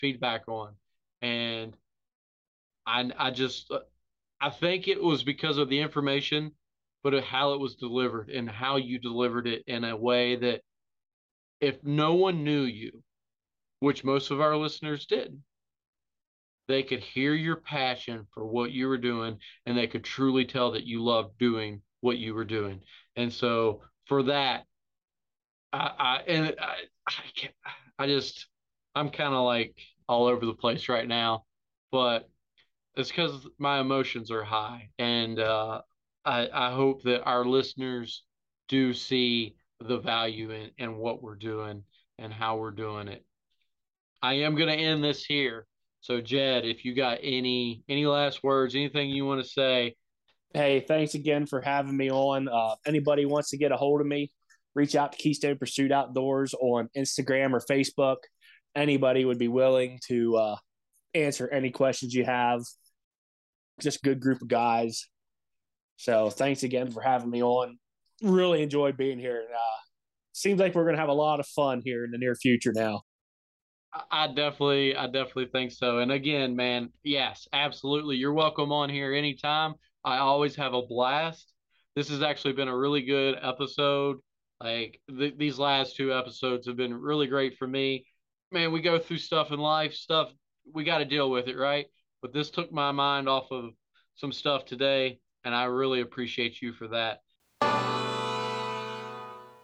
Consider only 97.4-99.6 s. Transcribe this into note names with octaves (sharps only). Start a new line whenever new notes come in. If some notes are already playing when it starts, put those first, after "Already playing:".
B2 G3 A3 D4 B4